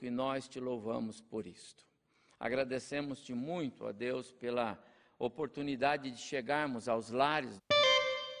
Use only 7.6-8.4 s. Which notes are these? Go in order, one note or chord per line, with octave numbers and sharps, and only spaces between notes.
D5
C5